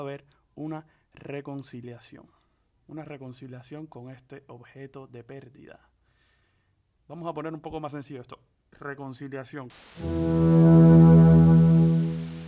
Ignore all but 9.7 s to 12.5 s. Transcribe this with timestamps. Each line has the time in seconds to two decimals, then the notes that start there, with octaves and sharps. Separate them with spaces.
10.00 E2 E3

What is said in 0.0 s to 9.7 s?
haber una reconciliación una reconciliación con este objeto de pérdida. Vamos a poner un poco más sencillo esto. Reconciliación.